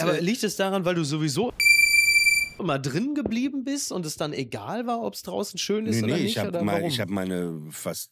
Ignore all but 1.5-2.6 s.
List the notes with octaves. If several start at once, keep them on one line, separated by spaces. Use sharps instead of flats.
D7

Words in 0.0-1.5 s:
Aber äh, liegt es daran, weil du sowieso